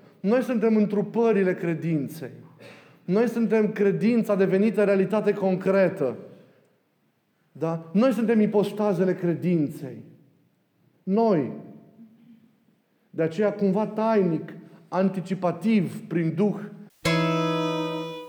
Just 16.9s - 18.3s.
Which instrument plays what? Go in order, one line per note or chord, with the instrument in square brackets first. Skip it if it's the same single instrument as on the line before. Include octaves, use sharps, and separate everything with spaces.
[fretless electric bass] E3 [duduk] D#4 [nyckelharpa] B4 [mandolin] C#5 E5 C6